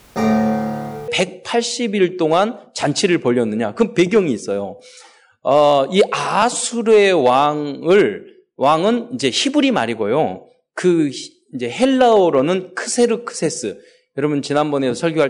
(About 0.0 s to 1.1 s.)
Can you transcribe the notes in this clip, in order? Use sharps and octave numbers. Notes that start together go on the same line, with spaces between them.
D2 A2 A#5 D6